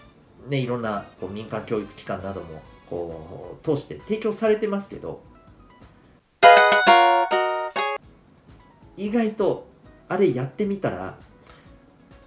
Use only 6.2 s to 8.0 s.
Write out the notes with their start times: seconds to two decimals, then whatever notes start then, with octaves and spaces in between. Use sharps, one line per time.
6.43 G#4 B4 D#5 F5
6.57 F#5
6.72 F#5
6.87 F4 A#4 C#5
7.31 F#4 A#4 D#5
7.76 G#4 C#5 G#5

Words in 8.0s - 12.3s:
意外と、あれやってみたら、